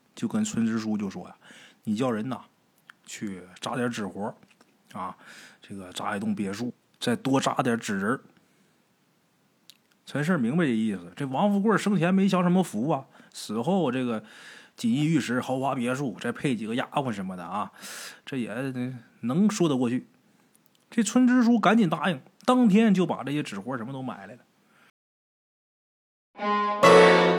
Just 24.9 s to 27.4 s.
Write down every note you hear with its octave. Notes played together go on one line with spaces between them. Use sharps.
G#3
F2 A#3 E4 F#4 A4 B4 C#5 E5